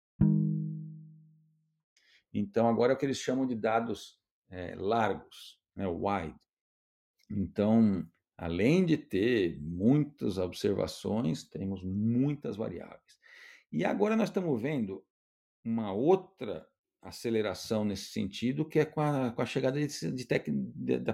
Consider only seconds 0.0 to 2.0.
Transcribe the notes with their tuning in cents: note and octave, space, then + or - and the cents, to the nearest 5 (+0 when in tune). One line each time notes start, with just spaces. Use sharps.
D#3 +15 G#3 -35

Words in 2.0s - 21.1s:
Então, agora é o que eles chamam de dados é, largos, né, wide. Então, além de ter muitas observações, temos muitas variáveis. E agora nós estamos vendo uma outra aceleração nesse sentido, que é com a, com a chegada de, de, tec, de, da